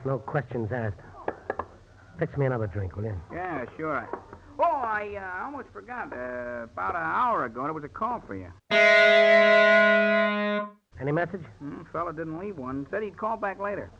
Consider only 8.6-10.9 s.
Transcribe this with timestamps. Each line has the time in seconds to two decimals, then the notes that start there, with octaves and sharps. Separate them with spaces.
8.71 G#3 E5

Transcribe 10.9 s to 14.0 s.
Any message? Hmm, fella didn't leave one. Said he'd call back later.